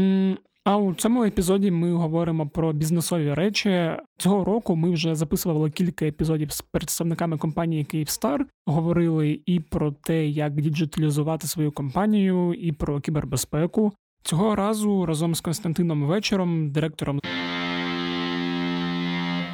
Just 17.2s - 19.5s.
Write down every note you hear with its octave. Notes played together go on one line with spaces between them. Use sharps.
F3 C4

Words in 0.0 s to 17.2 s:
А у цьому епізоді ми говоримо про бізнесові речі. Цього року ми вже записували кілька епізодів з представниками компанії Київстар. Говорили і про те, як діджиталізувати свою компанію, і про кібербезпеку. Цього разу разом з Константином Вечором, директором